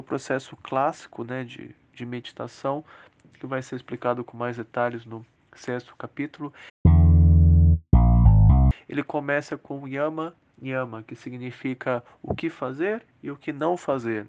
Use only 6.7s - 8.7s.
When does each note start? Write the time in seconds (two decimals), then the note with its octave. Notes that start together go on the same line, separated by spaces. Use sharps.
6.85 E2 D3
7.93 A#1
8.25 G#1
8.49 C2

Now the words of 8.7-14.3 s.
ele começa com Yama Niyama, que significa o que fazer e o que não fazer.